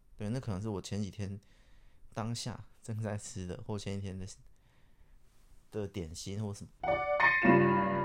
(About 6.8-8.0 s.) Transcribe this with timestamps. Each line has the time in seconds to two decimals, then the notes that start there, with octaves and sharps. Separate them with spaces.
6.83 D5 F#5
7.20 C6 A6 A#6 C7 C#7 D#7
7.42 F#1 G2 C#4 F4 E7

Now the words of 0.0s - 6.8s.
对，那可能是我前几天当下正在吃的，或前几天的。的点心或什